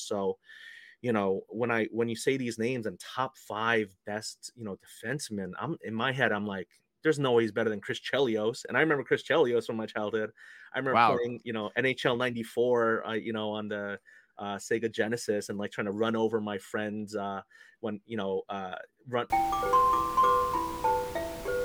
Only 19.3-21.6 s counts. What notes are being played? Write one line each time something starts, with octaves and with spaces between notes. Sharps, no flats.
E4 G5
D6
G4 B4
C6
E4 D6
C6
G4 B4 D6
E4 B5
G4 B4 A5
E4 E5
G4 B4